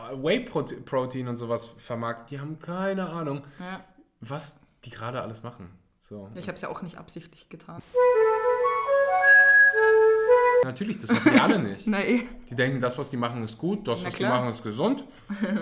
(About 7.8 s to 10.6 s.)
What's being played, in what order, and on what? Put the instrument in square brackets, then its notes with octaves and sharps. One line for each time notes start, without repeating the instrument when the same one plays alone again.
[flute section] B4
A4
B4
C#6
C#5
F#5
G#6
A4
B4